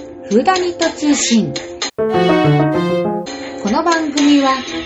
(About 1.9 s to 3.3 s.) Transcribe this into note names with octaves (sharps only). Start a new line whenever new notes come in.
A3
F3 F#4
D#4
D3
D#4
F3 C5
F3
G#3